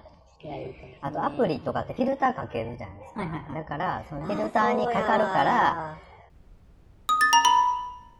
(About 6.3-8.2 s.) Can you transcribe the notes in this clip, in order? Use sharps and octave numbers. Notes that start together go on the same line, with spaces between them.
D#6
A6
A#5
B5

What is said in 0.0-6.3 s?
あとアプリとかってフィルターかけるじゃないですか。はいはいはいだから、そのフィルターにかかるから、